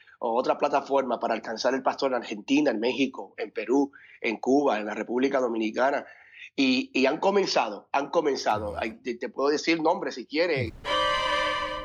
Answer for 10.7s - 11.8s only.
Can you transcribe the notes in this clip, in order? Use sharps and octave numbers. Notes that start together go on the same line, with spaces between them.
D#4 C5 D5 B5 C6